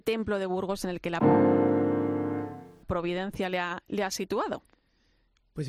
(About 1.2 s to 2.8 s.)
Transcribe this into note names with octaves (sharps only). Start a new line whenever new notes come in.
G#2 D3 F3 A#3 C4